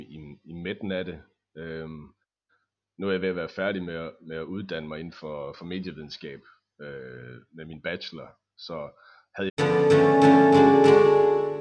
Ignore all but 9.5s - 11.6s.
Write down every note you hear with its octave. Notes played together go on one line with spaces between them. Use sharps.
D3 F3 B3 D4
D3 F3 A3 C#4
D3 F3 A3 C#4
D3 G#3 D4 F#4
D3 G#3 D4 F#4